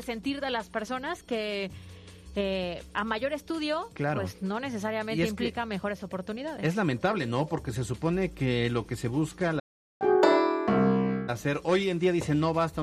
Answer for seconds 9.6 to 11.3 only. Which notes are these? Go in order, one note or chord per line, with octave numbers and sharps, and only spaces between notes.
F#4 G#4 G5
D4 E4
C2